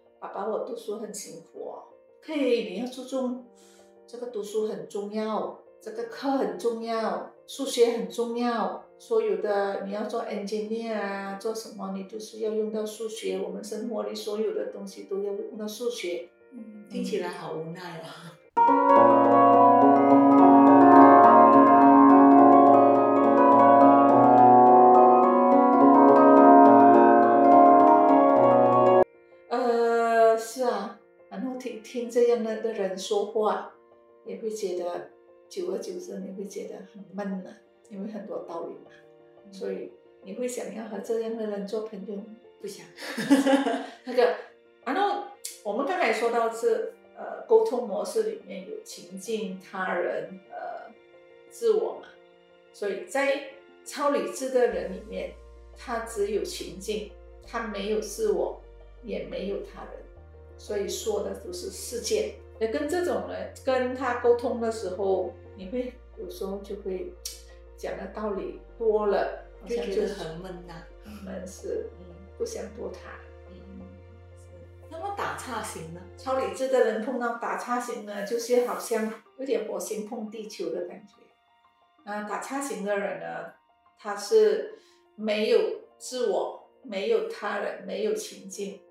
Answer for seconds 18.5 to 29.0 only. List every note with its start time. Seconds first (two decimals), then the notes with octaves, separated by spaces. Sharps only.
18.57 A#4
18.67 C#4 B4
18.89 C#5
18.96 A#2
19.10 D#5
19.24 A#2 B4
19.31 C#5
19.53 B3 B4
19.81 C#3
19.96 G#4
20.10 C#3
20.31 G#4
20.38 A#3 F#4
20.67 A#2
20.81 F4
20.91 C#4 D#4
21.01 F4
21.23 A#3 D#4
21.53 C#3
21.67 F4
21.81 C#4
22.09 C#4 F#4
22.31 F4
22.38 A#2
22.52 C#5
22.66 A#2
22.74 D#5
22.95 C#4 D#5
23.16 C#5
23.24 A#2
23.37 B4
23.52 A#2
23.59 C#5
23.81 C#4 D#5
24.09 B2
24.24 D#5
24.38 B2
24.66 F3 D#5
24.94 F3 D#5
25.23 B3 C#5
25.52 C#4 B4
25.73 F4
25.80 C#3
25.94 D#4
26.08 C#3
26.16 D#4
26.37 A#3 F4
26.65 A#2
26.80 F4
26.94 A#2
27.22 C#4
27.44 F4
27.52 D#3
27.66 G#4
27.80 D#3
27.87 A#4
28.08 C#4 C#5
28.29 C#5
28.36 B2
28.43 C#5
28.51 D#5
28.66 B2
28.72 C#5
28.86 C#5